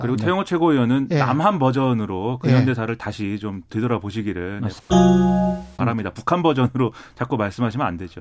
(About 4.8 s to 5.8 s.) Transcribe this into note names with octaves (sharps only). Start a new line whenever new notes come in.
C2 F#3 F4 D#5 G#5